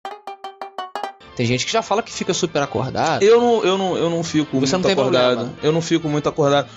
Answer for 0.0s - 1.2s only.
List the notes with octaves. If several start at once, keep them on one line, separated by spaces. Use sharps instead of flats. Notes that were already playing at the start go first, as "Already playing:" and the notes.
G4
G#4
G4
G4
G4
F#4
G#4
G4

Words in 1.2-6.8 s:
Tem gente que já fala que fica super acordado. Eu não, eu não, eu não fico Você muito não tem acordado. problema. Eu não fico muito acordado.